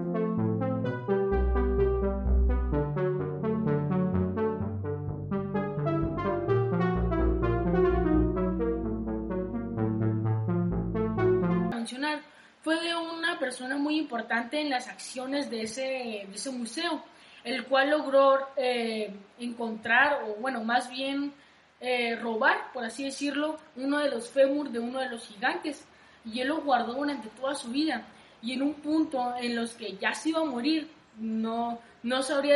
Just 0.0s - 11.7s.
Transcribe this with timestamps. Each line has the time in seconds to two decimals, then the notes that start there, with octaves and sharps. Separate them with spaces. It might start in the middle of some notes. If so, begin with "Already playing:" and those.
Already playing: F3 A3 C4
0.14 A3
0.37 A2
0.60 C4
0.84 B2 B4
1.08 G3 G4
1.31 B1 G4
1.55 B3 G4
1.78 B2 G4
2.02 G3
2.25 B1
2.49 B3
2.72 D3
2.96 F#3
3.19 F#2
3.43 A3
3.66 D3
3.90 F#3
4.13 F#2
4.36 A3
4.60 G2
4.84 D3
5.07 G#1
5.31 G3
5.54 G2 G#4
5.77 D3
5.86 E4
6.01 G#1
6.17 F4
6.25 G3
6.48 A#2 G4
6.72 F3
6.79 F#4
6.95 A#1
7.11 E4
7.19 A#1
7.42 A#2 F4
7.65 F3
7.73 F#4
7.83 F4
7.89 A#1 F#4
8.04 D#4
8.13 A#1
8.36 F#3 E4
8.59 A#3
8.83 A2
9.06 A2
9.30 F#3
9.53 A#3
9.77 A2
10.00 A2
10.24 A2
10.48 F3
10.70 A1
10.94 A3
11.17 A2 F#4
11.42 F3
11.49 F4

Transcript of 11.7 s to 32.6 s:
mencionar, fue de una persona muy importante en las acciones de ese, de ese museo, el cual logró eh, encontrar, o bueno, más bien eh, robar, por así decirlo, uno de los fémur de uno de los gigantes. Y él lo guardó durante toda su vida. Y en un punto en los que ya se iba a morir, no, no sabría